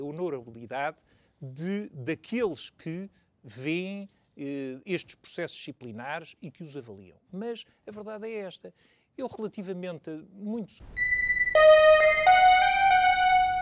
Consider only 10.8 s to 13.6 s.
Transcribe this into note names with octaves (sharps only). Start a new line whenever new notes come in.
B6
D#5
C7
F#5
G5
F#5